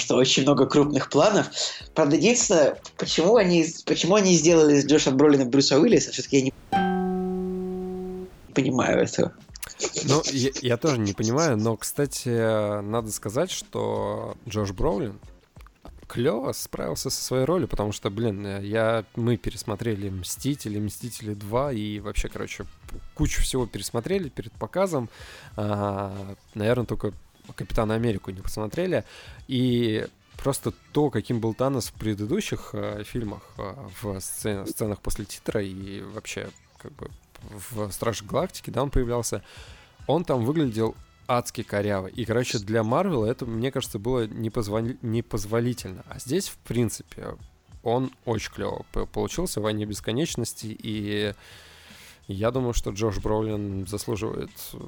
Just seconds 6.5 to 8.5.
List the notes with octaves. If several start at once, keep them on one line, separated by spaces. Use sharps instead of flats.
F#3 G5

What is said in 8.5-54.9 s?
понимаю этого. Ну, я, я тоже не понимаю, но, кстати, надо сказать, что Джош Броулин клево справился со своей ролью, потому что, блин, я, мы пересмотрели «Мстители», «Мстители 2» и вообще, короче, кучу всего пересмотрели перед показом. А, наверное, только «Капитана Америку» не посмотрели. И просто то, каким был Танос в предыдущих э, фильмах, э, в сцен, сценах после титра и вообще как бы в «Страже Галактики», да, он появлялся, он там выглядел адски коряво. И, короче, для Марвела это, мне кажется, было непозволи... непозволительно. А здесь, в принципе, он очень клево получился в «Войне бесконечности», и я думаю, что Джош Броулин заслуживает